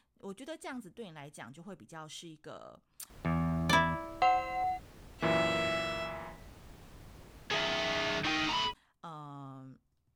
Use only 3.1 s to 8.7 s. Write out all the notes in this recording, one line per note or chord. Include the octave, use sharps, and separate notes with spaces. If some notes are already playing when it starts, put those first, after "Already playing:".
E2
E4 D5
C5 F#5
F#2 A#2 E3 E5
F#2 D#3 G#4 E5
A3 D#4 D#5 G5
A#5 B5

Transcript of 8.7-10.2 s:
嗯、